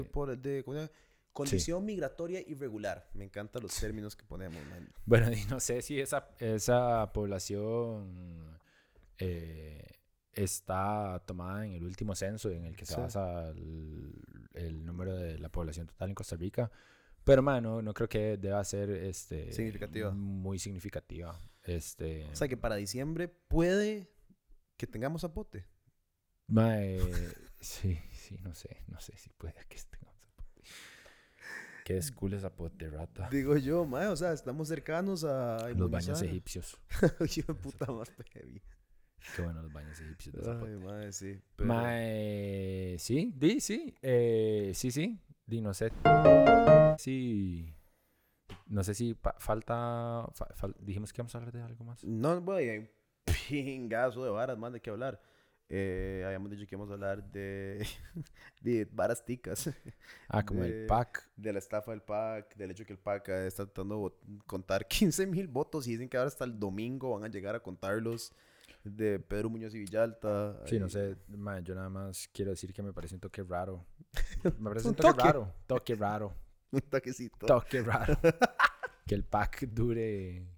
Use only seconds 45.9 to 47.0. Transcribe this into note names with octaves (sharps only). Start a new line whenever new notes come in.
D#3 F5
C#4 D#5
A#3 F5
D#3 D#5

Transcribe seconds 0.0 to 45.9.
Sí. por de condición migratoria irregular. Me encantan los términos que ponemos, man. Bueno, y no sé si esa, esa población eh, está tomada en el último censo en el que se Sí. basa el, el número de la población total en Costa Rica. Pero, mano, no creo que deba ser este, Significativa. muy significativa. Este, O sea que para diciembre puede que tengamos zapote. mae, sí, sí, no sé, no sé si puede que tengamos zapote. Qué desculo esa pote, rata. Digo yo, mae, o sea, estamos cercanos a Los baños egipcios. De puta más heavy. Qué bueno los baños egipcios de zapote. Ay, mae, sí. pero- Mae, sí, di, sí, eh, sí, sí. Di, no sé